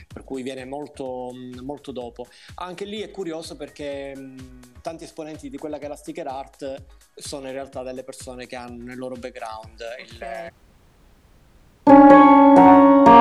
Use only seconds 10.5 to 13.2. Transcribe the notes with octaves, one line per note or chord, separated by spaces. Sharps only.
C#4 D4
C#5
F#5 A#5
A#3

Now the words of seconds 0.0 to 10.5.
per cui viene molto, molto, dopo. Anche lì è curioso perché mh, tanti esponenti di quella che è la sticker art sono in realtà delle persone che hanno nel loro background okay.